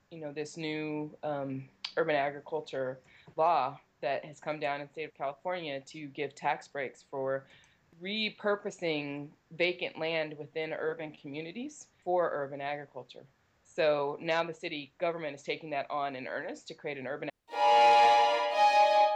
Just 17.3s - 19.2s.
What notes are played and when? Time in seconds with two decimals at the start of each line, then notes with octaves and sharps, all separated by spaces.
17.54 A#4 D5 F5 G#5 B5
18.52 D5 D#5 G#5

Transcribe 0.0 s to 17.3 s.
you know this new um, urban agriculture law that has come down in the state of California to give tax breaks for repurposing vacant land within urban communities for urban agriculture. So now the city government is taking that on in earnest to create an urban